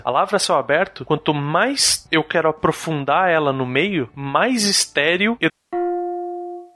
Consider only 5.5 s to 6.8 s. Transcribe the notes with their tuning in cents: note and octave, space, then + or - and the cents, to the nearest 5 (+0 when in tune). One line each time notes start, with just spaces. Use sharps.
F4 +0 F5 +25 C#6 +0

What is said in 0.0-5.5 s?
A lavra céu aberto, quanto mais eu quero aprofundar ela no meio, mais estéreo eu